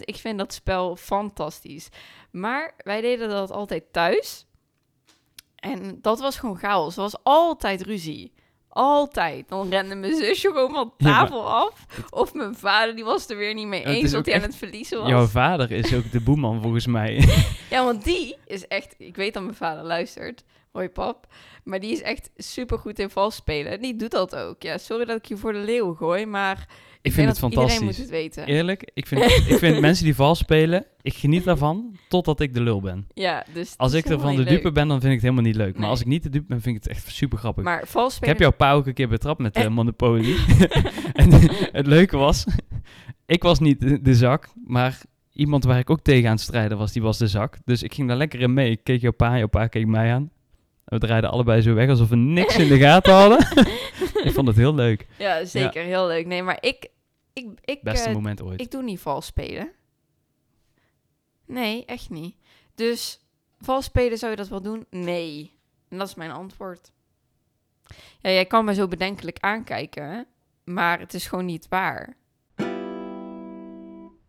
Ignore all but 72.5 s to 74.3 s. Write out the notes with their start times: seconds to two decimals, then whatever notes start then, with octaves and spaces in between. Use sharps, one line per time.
72.59 G3 B3 E4 F4 G4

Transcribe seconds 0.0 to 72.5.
Ik vind dat spel fantastisch. Maar wij deden dat altijd thuis. En dat was gewoon chaos. Er was altijd ruzie. Altijd. Dan rende mijn zusje gewoon van Ja, tafel af. Of mijn vader, die was er weer niet mee eens dat hij aan het verliezen was. Jouw vader is ook de boeman, volgens mij. Ja, want die is echt... Ik weet dat mijn vader luistert. Hoi pap. Maar die is echt super goed in vals spelen. En die doet dat ook. Ja, sorry dat ik je voor de leeuw gooi, maar... Ik vind het dat Iedereen moet fantastisch. het weten. Eerlijk, ik vind, ik vind mensen die vals spelen, ik geniet daarvan totdat ik de lul ben. Ja, dus... Als ik is ervan de dupe ben, dan vind ik het helemaal niet leuk. Maar als ik niet de dupe ben, vind ik het echt super grappig. Maar vals ik spelen... heb jouw pa ook een keer betrapt met Eh. Monopoly. en het leuke was, ik was niet de, de zak, maar iemand waar ik ook tegen aan het strijden was, die was de zak. Dus ik ging daar lekker in mee. Ik keek jouw pa, jouw pa keek mij aan. En we draaiden allebei zo weg alsof we niks in de gaten hadden. ik vond het heel leuk. Ja, zeker. Heel leuk. Nee, maar ik... ik, ik Beste eh, moment ooit. Ik doe niet vals spelen. Nee, echt niet. Dus vals spelen zou je dat wel doen? Nee. En dat is mijn antwoord. Ja, jij kan me zo bedenkelijk aankijken, maar het is gewoon niet waar.